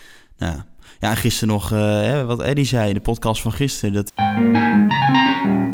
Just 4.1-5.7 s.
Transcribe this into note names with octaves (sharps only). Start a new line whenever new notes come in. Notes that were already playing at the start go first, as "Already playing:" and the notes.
G#2 G5
A#3
D#4 G#5
G#3
C#3 A#5
G#5
C4
A#5
C#4
G3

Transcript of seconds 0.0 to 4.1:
nou ja. Ja, en gisteren nog, eh, hè, wat Eddie zei, in de podcast van gisteren, dat